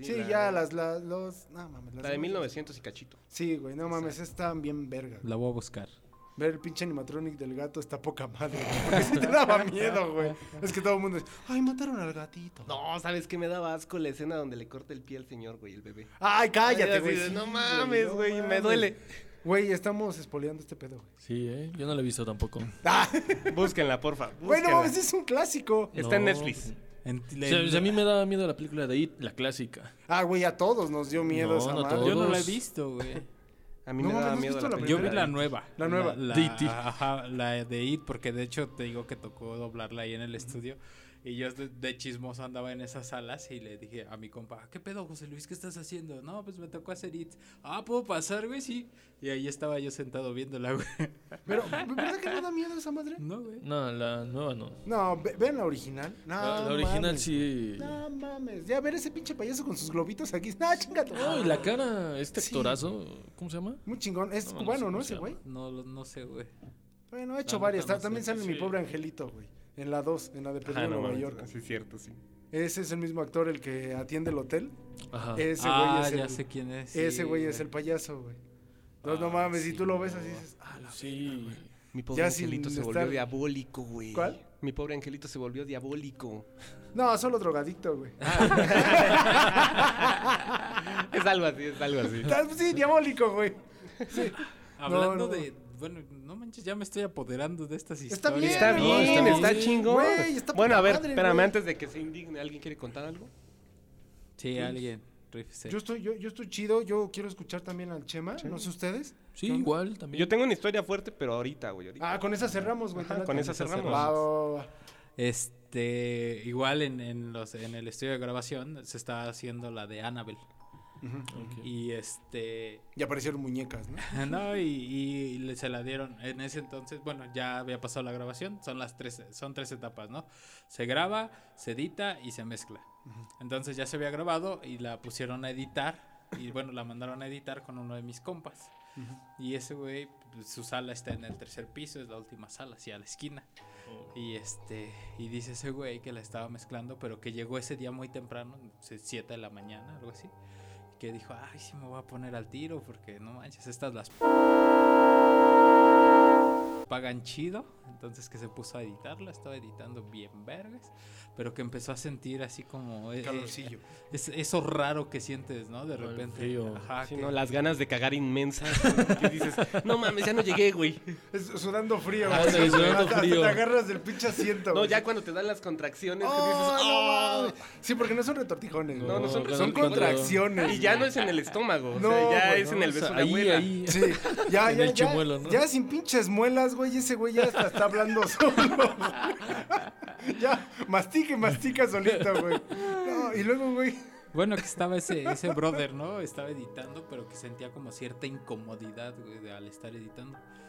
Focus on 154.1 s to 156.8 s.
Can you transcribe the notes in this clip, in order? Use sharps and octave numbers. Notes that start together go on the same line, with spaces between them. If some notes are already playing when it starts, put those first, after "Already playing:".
C4 D4 E4 A#4